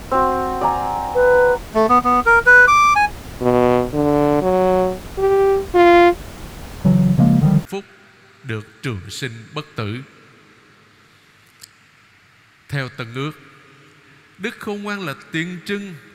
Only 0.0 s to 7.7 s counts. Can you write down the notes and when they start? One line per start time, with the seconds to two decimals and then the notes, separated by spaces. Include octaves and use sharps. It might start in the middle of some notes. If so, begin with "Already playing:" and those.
0.11 C4 F#4
0.61 D5 G#5 A#5
1.15 B4
1.74 A3
1.89 B3
2.05 B3
2.26 A#4
2.46 B4
2.68 D6
2.96 G#5
3.42 B2
3.93 D3
4.42 F#3
5.18 G4
5.74 F4
6.84 C#3 E3 F#3
7.18 C#3 F3 G#3 A#3
7.41 D3 D#3 F3 G3